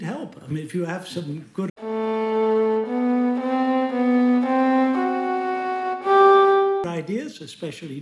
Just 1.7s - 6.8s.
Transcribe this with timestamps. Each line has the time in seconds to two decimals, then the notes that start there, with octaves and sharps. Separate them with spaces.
1.82 A3
2.87 B3
3.40 C4
3.93 B3
4.46 C4
4.98 F#4
6.04 G4